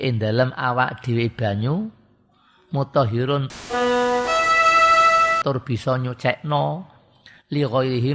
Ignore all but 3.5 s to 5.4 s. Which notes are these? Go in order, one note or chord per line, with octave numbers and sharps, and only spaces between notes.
B3
E5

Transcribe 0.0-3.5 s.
ing dalem awak dhewe banyu. Mutahhirun